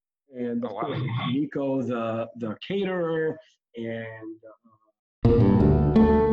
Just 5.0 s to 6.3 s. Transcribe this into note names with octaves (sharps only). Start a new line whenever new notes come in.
A#2
G2
D2
A3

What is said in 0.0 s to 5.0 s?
And of Oh, wow. course, Nico, the, the caterer, and uh,